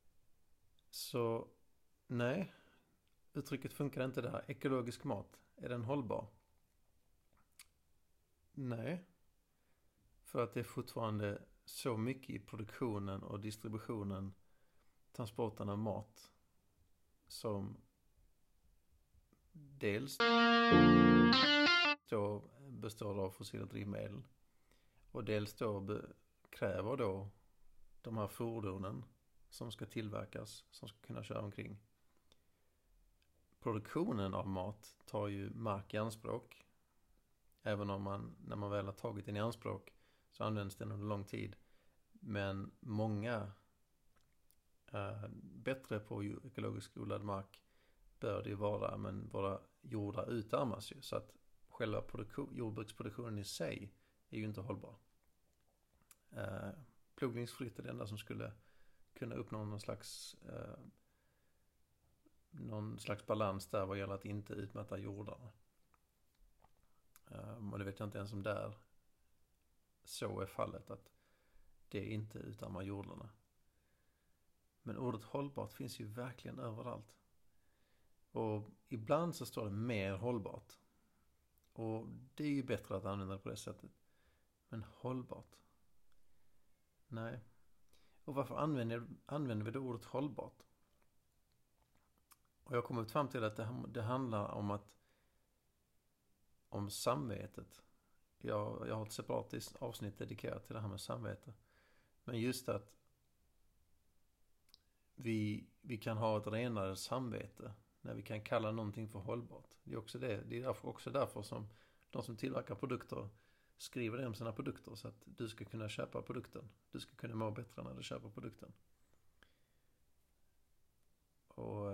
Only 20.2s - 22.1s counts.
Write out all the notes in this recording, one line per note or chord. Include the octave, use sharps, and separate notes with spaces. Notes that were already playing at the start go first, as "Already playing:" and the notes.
Already playing: A#3
F2 D3 F3 D4
C4
D4
F4
D4